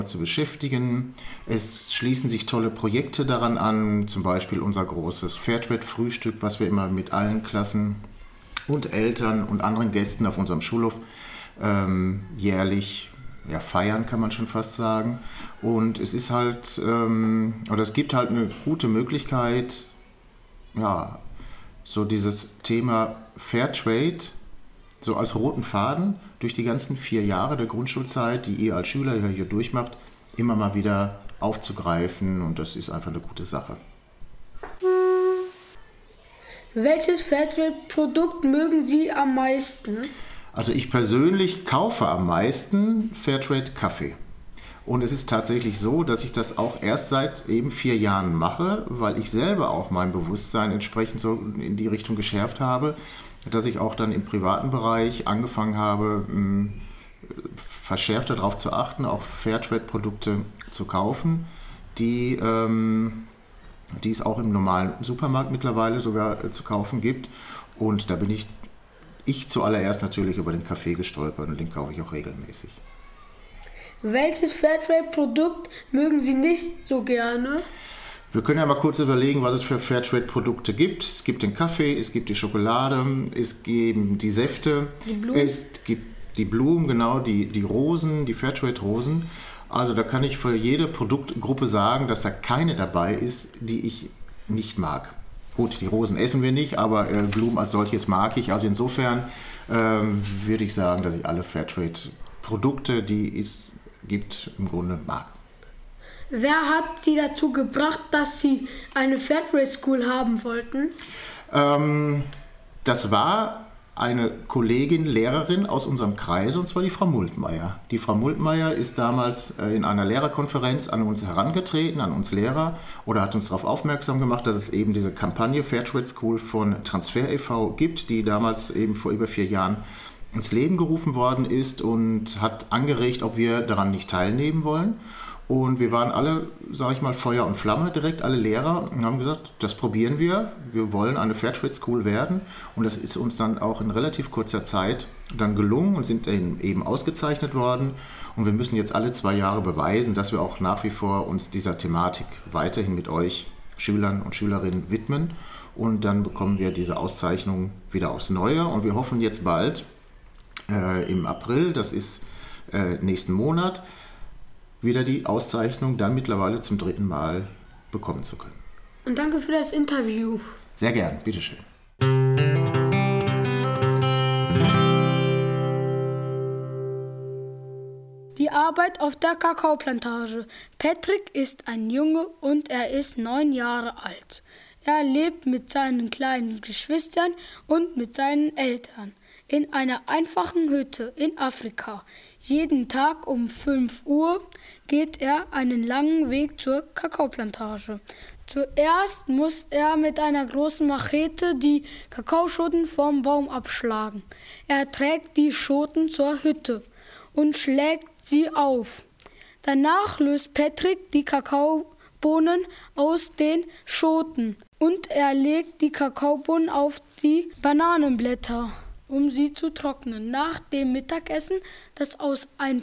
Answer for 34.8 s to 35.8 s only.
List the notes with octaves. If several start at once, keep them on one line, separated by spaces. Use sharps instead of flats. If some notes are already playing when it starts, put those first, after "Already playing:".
F#4